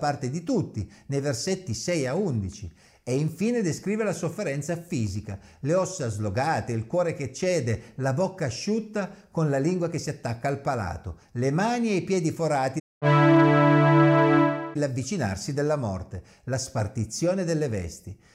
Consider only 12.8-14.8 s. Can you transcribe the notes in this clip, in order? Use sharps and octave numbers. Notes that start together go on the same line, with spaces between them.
D3 E4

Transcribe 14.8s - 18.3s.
l'avvicinarsi della morte, la spartizione delle vesti,